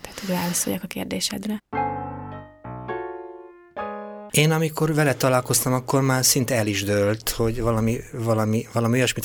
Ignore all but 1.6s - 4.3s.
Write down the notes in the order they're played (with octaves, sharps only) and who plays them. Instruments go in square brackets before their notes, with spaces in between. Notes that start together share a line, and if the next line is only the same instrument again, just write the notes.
[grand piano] G1 B3 A4 [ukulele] C#4 C5 G#5
[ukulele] D#5
[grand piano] B1
[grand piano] F4 [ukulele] F#4 A4 C#5
[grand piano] G#3 G#5 D#6 [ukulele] B4 C#5 D5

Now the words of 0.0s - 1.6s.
Tehát, hogy válaszoljak a kérdésedre.